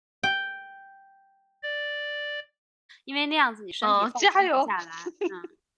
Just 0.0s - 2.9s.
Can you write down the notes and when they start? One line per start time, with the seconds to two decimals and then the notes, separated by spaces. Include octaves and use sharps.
0.23 G5
1.63 D5